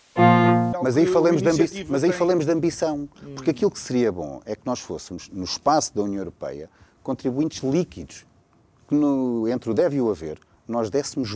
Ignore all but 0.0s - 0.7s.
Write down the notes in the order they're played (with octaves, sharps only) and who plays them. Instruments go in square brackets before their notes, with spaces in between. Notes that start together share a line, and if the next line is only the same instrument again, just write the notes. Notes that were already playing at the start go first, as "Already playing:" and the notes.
[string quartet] A#2 F3 F4